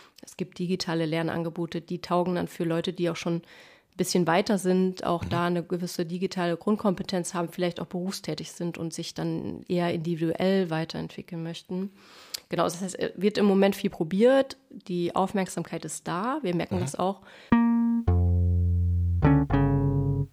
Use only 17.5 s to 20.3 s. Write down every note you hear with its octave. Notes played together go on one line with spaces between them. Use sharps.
A#3
F2
C#2 D3 C#4
G1 C#3